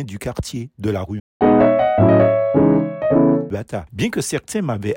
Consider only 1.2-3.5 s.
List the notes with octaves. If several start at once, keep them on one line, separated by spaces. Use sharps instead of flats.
B2 G#3 B3 D#4 D#5 F#5
C#5 E5
D#5 F#5
A2 F#3 C#4 E4 E5
D#5
C#5 E5
C#3 E3 G#3 D#4
D#5
C#3 E3 B3 E4 A4 C#5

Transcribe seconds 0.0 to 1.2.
du quartier de la rue